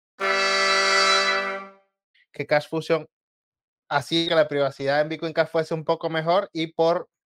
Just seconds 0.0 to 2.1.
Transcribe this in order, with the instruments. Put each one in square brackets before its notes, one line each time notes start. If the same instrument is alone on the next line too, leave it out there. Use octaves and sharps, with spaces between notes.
[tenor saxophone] G3 [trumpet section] B3 E5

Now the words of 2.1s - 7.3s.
que Cash Fusion hacía que la privacidad en Bitcoin Cash fuese un poco mejor y por